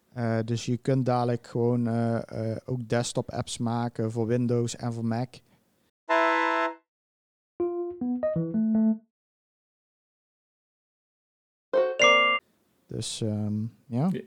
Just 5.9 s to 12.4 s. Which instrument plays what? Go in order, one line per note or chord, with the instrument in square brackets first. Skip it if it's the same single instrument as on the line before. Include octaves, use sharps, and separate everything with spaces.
[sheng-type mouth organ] E4 B4 E5 A5 A#5 C6
[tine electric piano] F4
B3
D#5
E3
A3
A3
[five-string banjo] F#4 A4 C5
[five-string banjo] A#3 C4 D5 [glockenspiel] D6 C7 F7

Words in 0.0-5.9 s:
Dus je kunt dadelijk gewoon ook desktop apps maken voor Windows en voor Mac.